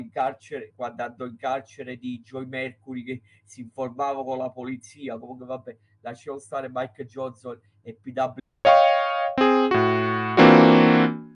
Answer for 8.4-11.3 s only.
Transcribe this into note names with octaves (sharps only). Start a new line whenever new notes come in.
C#5 D#5 F5 G5 C#6
C4 G#4
A2 F#4
E3 A#3 C4 D4 F4 F#4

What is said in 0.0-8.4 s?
in carcere, quando andò in carcere di Joy Mercury che si informava con la polizia. Comunque, vabbè, lasciamo stare Mike Johnson e PW